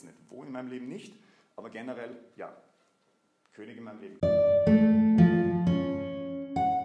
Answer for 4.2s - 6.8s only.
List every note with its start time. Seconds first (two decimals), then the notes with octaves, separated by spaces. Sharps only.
4.23 D5
4.67 A3
5.18 F3
5.67 C#4
6.56 F#5